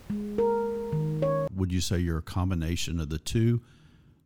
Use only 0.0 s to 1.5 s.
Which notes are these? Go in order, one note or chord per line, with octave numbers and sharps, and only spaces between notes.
G#3
A#4
D#3
C#5